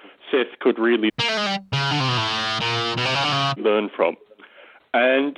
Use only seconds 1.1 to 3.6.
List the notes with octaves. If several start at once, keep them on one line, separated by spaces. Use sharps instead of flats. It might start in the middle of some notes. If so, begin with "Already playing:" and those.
A#3
A3
G#3
G3
C#3
D3
C3
B2
A2
A#2
B2
C3
C#3
D3
C#3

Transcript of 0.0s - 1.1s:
Seth could really